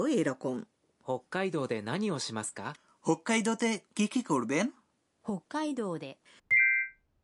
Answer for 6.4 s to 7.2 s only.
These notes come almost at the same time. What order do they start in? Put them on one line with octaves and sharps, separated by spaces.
C7 B6 D7 G6